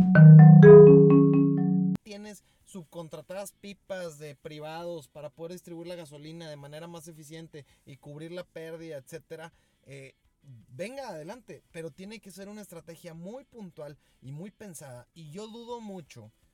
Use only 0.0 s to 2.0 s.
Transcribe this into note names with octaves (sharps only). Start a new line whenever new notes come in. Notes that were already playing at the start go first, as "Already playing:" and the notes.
Already playing: F#3
D#3
F#3
G#4
C#4
C#4
C#4
F#3